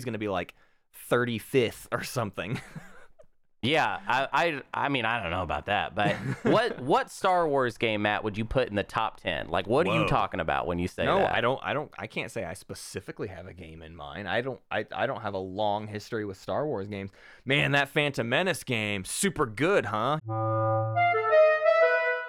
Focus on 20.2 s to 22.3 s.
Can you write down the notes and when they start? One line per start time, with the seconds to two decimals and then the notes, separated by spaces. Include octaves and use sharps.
20.24 A2
20.96 F5
21.13 A4
21.30 D#5
21.65 E5
21.82 B4